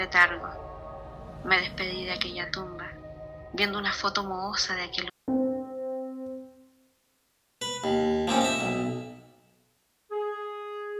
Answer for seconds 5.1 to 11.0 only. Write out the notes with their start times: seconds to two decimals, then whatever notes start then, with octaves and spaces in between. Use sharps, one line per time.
5.28 C4
7.62 B4
7.84 D#2
8.28 F3 A#3 C4 C#4
8.41 D#5 E5
8.61 B1
10.11 G#4